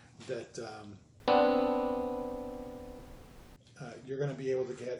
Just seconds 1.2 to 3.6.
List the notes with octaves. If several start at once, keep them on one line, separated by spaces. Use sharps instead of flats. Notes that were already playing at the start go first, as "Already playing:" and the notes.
B3 C4 D4